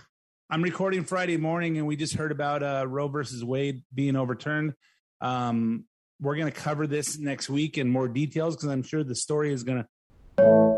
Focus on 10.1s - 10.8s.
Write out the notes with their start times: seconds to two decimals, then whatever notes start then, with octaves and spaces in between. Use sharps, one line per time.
10.38 A2 E3 A3 C#5